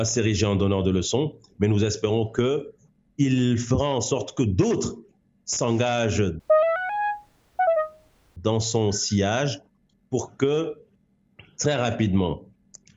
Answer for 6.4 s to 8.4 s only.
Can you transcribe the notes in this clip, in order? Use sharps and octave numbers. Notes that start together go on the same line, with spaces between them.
D#5
E5
F#5
G#5
F#5
E5
D#5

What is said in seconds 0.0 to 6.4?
s'ériger en donneur de leçons, mais nous espérons que il fera en sorte que d'autres s'engagent